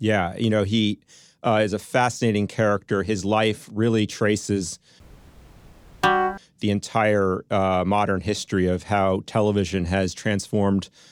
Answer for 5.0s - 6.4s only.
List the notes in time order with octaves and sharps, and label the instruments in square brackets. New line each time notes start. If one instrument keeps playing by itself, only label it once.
[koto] G3 [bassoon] F#4